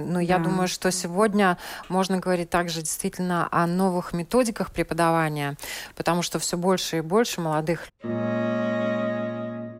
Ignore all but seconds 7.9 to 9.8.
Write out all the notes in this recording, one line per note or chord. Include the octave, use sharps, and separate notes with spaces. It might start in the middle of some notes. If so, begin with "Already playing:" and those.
A#2 G#3 C#4 D#5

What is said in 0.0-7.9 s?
Но я думаю, что сегодня можно говорить также действительно о новых методиках преподавания, потому что все больше и больше молодых